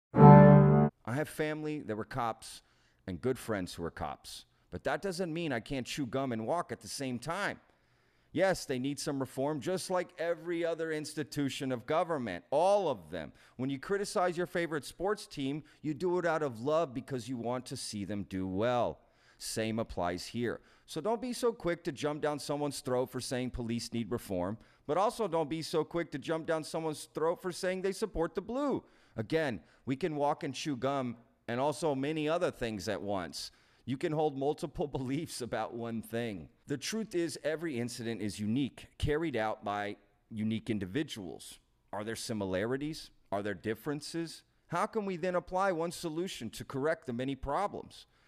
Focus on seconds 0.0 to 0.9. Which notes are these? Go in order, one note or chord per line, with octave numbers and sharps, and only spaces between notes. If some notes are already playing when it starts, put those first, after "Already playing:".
D2 D3 G3